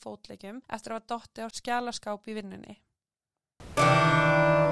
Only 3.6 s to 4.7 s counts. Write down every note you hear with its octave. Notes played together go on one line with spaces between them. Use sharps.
D#3 E3 D4